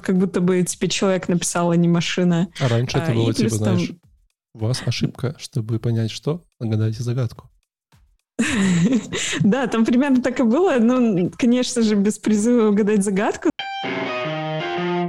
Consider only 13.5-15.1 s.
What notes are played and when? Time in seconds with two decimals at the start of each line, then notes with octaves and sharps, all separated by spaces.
13.60 G5
13.84 F#2 C3
14.06 F#4 D#5
14.25 D#3
14.61 F4 G5
14.78 F3